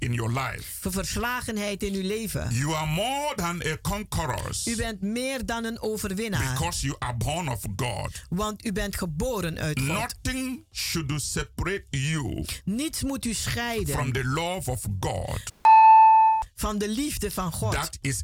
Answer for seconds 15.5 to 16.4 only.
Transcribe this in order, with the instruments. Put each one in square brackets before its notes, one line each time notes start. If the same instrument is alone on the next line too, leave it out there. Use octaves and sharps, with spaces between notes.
[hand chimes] A5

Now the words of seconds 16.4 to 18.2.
van de liefde van God. that is